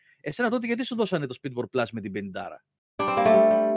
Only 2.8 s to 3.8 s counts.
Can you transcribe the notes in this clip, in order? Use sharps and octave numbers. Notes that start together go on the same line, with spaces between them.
G3 D4
C4
G3 A#3
A3
G3
G3